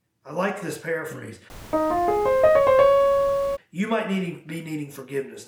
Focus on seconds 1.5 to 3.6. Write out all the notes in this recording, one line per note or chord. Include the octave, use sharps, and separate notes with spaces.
D#4
F4
G#4
C5
D#5
C#5
C5
C#5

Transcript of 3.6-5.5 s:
You might need, be needing forgiveness.